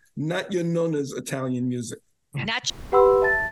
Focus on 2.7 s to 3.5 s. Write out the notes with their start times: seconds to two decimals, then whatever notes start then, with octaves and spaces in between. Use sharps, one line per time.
2.92 G4 B4 F#5 B5 C6 E6
3.22 E5 A5 A6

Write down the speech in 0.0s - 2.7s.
not your nonna's Italian music. Not